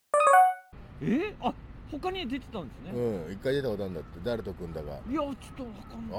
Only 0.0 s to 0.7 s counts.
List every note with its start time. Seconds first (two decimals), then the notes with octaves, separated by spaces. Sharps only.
0.14 D5
0.20 D#6
0.27 C#5
0.33 F#5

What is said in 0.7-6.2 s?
え？あ他に出てたんですね、うん一回出たことあるんだって誰と組んだか。いやちょっとわかんない。